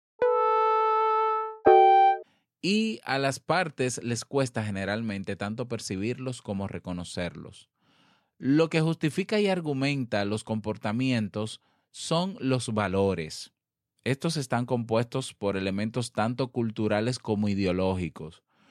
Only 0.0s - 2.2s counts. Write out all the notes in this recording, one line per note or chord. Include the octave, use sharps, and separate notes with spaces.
A4 B4
F#4 A4 D#5 G5